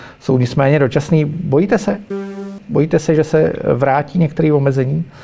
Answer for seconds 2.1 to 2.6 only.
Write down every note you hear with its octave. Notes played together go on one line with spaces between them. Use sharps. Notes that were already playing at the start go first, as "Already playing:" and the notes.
Already playing: G3